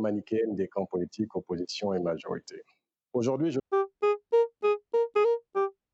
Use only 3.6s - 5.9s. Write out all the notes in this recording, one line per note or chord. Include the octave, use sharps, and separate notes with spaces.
G4
G#4
A#4
G#4
A#4
G#4
A#4
G4